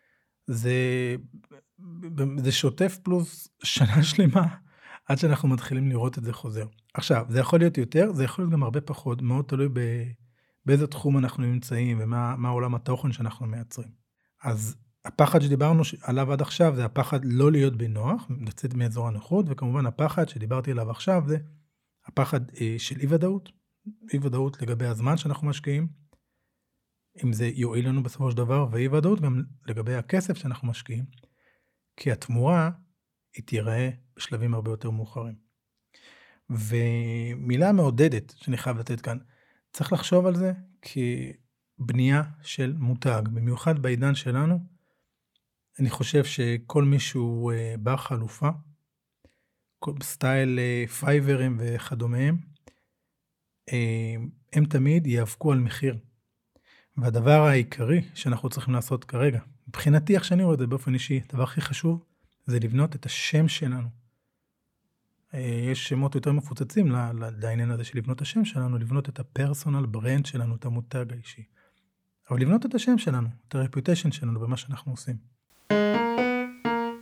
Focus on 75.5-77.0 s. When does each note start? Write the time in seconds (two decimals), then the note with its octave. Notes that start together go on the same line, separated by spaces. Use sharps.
75.70 G#3
75.94 A#3
76.18 B3
76.65 A#3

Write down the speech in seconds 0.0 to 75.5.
זה, זה שוטף פלוס שנה שלמה עד שאנחנו מתחילים לראות את זה חוזר. עכשיו, זה יכול להיות יותר, זה יכול להיות גם הרבה פחות, מאוד תלוי ב, באיזה תחום אנחנו נמצאים ומה עולם התוכן שאנחנו מייצרים. אז הפחד שדיברנו עליו עד עכשיו זה הפחד לא להיות בנוח, לצאת מאזור הנוחות, וכמובן הפחד שדיברתי עליו עכשיו זה הפחד אה, של אי ודאות, אי ודאות לגבי הזמן שאנחנו משקיעים, אם זה יועיל לנו בסופו של דבר, ואי ודאות גם לגבי הכסף שאנחנו משקיעים, כי התמורה היא תיראה בשלבים הרבה יותר מאוחרים. ומילה מעודדת שאני חייב לתת כאן, צריך לחשוב על זה כבנייה של מותג, במיוחד בעידן שלנו, אני חושב שכל מי שהוא אה, בר חלופה, סטייל אה, פייברים וכדומיהם, אה, הם תמיד ייאבקו על מחיר. והדבר העיקרי שאנחנו צריכים לעשות כרגע, מבחינתי, איך שאני רואה את זה באופן אישי, הדבר הכי חשוב זה לבנות את השם שלנו. יש שמות יותר מפוצצים לעניין הזה של לבנות את השם שלנו, לבנות את הפרסונל ברנד שלנו, את המותג האישי. אבל לבנות את השם שלנו, את הרפיוטיישן שלנו במה שאנחנו עושים.